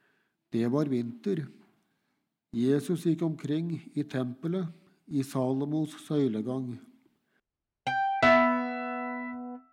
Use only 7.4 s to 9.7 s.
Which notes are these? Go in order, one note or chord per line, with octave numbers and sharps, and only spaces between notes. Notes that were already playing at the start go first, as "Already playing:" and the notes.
G5
B3 E5